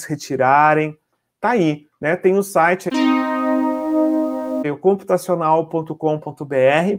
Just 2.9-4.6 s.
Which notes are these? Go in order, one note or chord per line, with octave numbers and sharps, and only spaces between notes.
C4 D#4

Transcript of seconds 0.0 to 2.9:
retirarem. Tá aí, né? Tem o site